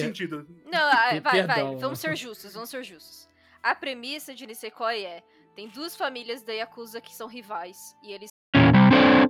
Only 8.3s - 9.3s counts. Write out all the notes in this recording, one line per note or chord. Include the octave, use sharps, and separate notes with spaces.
E2 A#2 C#4
C3 G3
C4 D4 A4 A#4 C5 D5